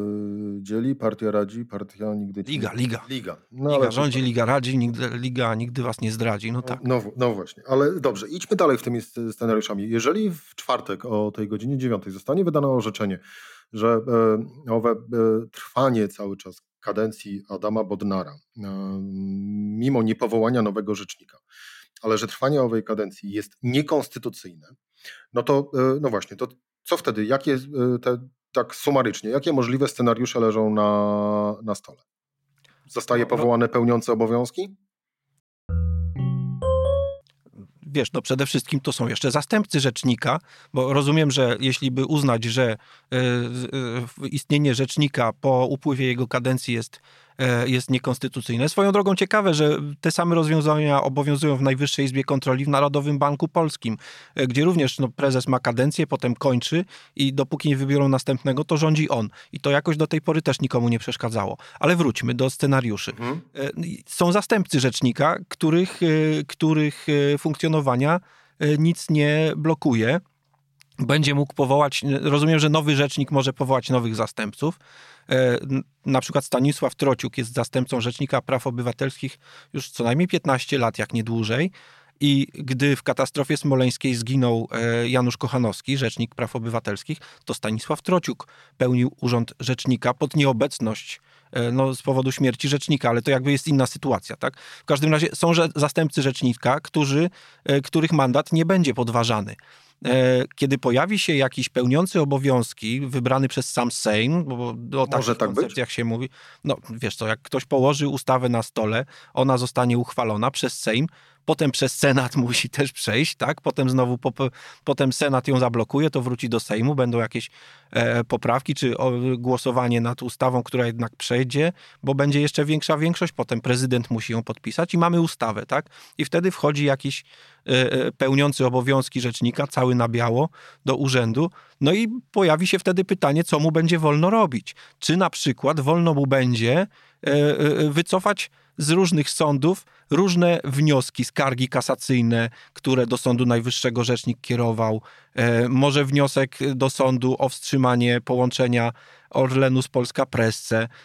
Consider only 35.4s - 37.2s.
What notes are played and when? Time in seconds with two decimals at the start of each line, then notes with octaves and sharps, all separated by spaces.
35.69 E2
36.16 C3 F#3
36.62 E2 C5
36.85 C#5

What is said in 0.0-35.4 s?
dzieli, partia radzi, partia nigdy... Liga, liga. Liga. No, Liga ale- rządzi, liga radzi, nigdy, liga nigdy was nie zdradzi. No tak. No, no właśnie, ale dobrze, idźmy dalej w tymi sc- scenariuszami. Jeżeli w czwartek o tej godzinie dziewiątej zostanie wydane orzeczenie, że e, owe e, trwanie cały czas kadencji Adama Bodnara, e, mimo niepowołania nowego rzecznika, ale że trwanie owej kadencji jest niekonstytucyjne, no to e, no właśnie, to co wtedy? Jakie e, te, tak sumarycznie, jakie możliwe scenariusze leżą na, na stole? Zostaje No, no- powołane pełniące obowiązki?